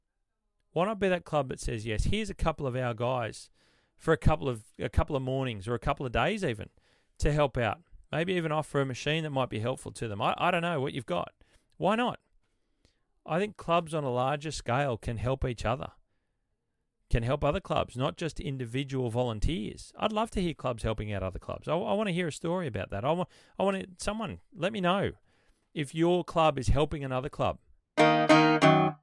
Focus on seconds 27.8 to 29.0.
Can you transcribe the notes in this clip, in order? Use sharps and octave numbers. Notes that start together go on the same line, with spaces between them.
D#3 A#3 D#4
D#3 A#3 D#4
F#2 D#3 F#3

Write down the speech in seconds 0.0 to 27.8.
Why not be that club that says, yes, here's a couple of our guys for a couple of a couple of mornings or a couple of days even to help out. Maybe even offer a machine that might be helpful to them. I, I don't know what you've got. Why not? I think clubs on a larger scale can help each other, can help other clubs, not just individual volunteers. I'd love to hear clubs helping out other clubs. I, I want to hear a story about that. I want, I want to, someone let me know if your club is helping another club.